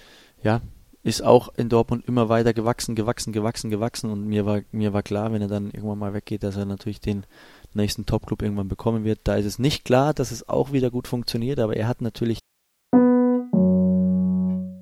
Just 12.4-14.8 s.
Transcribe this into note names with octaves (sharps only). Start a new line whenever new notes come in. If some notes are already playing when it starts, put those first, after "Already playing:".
B3
F#2